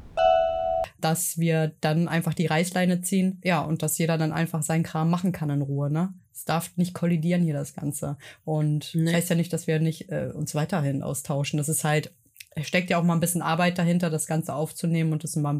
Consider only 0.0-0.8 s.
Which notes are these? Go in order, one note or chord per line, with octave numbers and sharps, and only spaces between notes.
E5 F#5